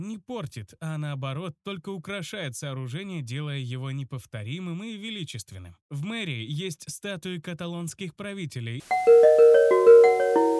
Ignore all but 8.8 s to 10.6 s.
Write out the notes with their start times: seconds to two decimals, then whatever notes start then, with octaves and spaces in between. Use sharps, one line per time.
8.91 F#5
9.07 A#4
9.23 D#5
9.39 A#4
9.54 C#5
9.71 F#4
9.87 A#4
10.04 F#5
10.20 C#5
10.36 E4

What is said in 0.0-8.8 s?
не портит, а наоборот, только украшает сооружение, делая его неповторимым и величественным. В мэрии есть статуи каталонских правителей,